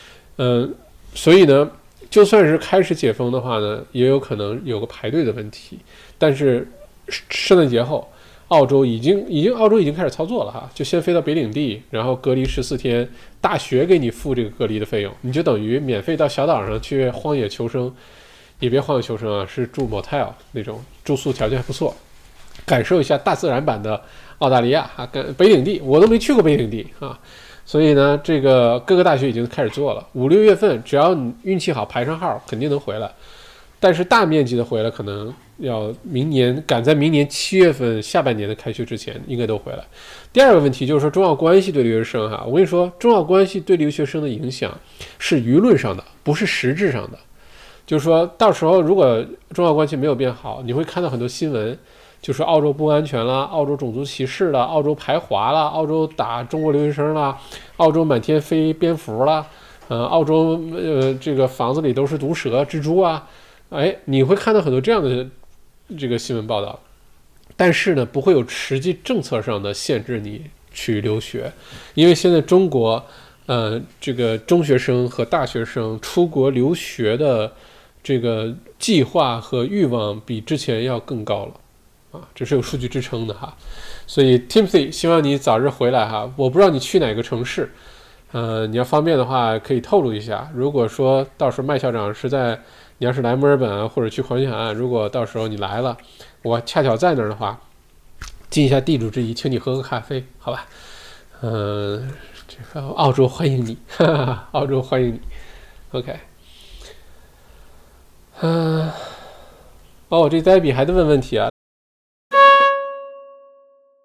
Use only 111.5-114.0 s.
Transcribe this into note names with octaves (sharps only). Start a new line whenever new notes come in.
C#5